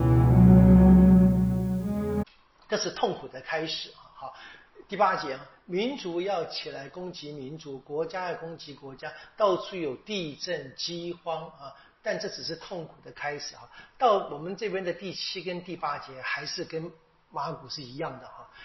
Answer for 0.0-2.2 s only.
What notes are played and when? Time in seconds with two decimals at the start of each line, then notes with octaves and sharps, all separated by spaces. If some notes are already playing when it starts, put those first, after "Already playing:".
Already playing: C#2 B2 E3
0.32 F#3
1.33 F#3
1.83 E2 C#3 G#3